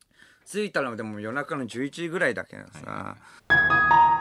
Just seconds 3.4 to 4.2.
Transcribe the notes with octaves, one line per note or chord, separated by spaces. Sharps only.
G#6
D#6
A#5